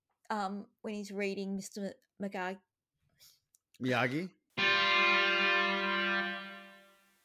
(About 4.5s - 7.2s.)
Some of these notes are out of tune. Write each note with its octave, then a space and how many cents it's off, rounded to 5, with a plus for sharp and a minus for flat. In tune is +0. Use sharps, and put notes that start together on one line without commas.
G3 +0 F4 +0